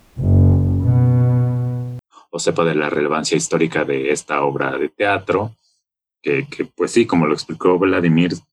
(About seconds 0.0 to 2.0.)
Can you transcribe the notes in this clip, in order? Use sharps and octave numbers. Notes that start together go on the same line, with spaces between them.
F#1
B2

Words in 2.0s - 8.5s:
o sepa de la relevancia histórica de esta obra de teatro, que, pues sí, como lo explicó Vladimir,